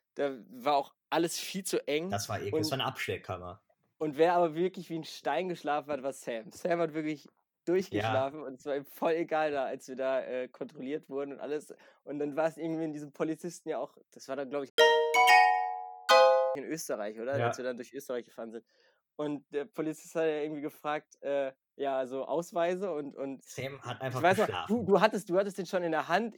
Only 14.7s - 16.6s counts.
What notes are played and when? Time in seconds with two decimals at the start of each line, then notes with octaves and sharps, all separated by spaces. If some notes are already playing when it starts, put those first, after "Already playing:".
14.78 A#4 D#5 A#5
15.14 F#5 B5 C#7
15.27 F#5 G#5 A#6 C#7 F7 G7
16.09 C5 E5 G#5 C6 D#6 F#6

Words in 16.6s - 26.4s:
in Österreich, oder? Ja. Als wir dann durch Österreich gefahren sind. Und der Polizist hat ja irgendwie gefragt, äh, ja, so Ausweise und, und Sam hat ich einfach weiß noch, du, du, hattest, du hattest den schon in der Hand.